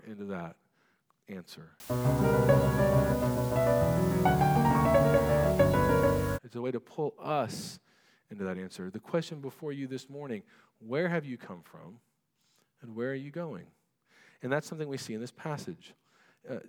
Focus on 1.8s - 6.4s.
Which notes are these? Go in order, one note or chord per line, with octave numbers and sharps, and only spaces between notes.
B2
C#2
G3 A#4
B2 B4
C#2 C#5
B2
G3 D5
C#2
B3
B2
B2
B2 E5
B3 D5
E2
F#3
F#3
D2 F#5
D2 G5
A#3 G5
A#5
D2 C#6
D2 E5
C#5
D2 A#4
D2 C#5
D2 D5
F#3 E5
G1 C#5
G1 B4
G1 A#4
G1 C#5